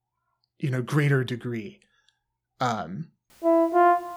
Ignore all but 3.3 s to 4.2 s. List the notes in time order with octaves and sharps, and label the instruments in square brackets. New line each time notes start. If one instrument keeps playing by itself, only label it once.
[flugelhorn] E4
F4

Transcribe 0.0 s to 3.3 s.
you know greater degree. Um